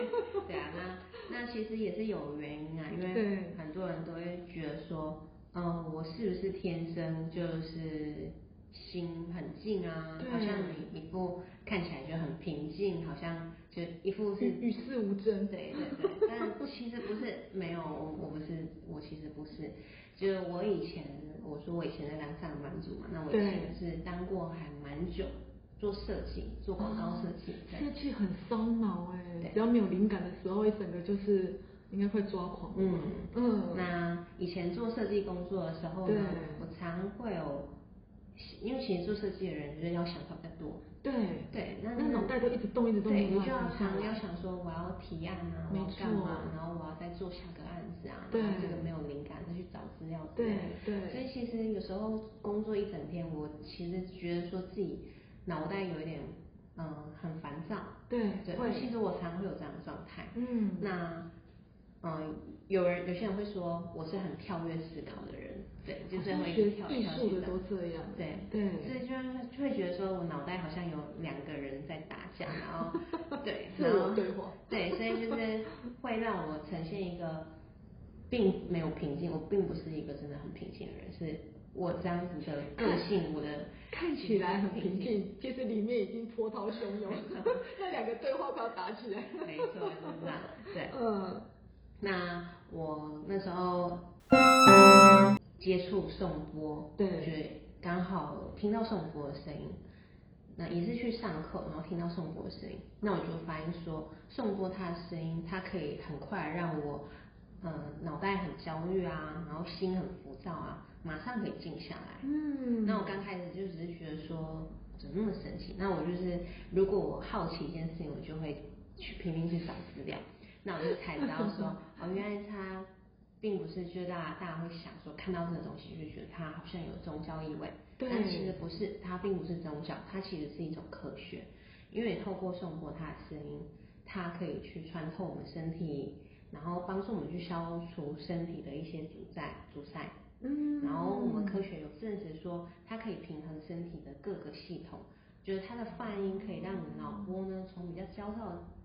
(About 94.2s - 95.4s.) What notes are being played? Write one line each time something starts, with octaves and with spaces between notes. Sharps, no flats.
C4 F5 E6
C3 G3 G#3 A5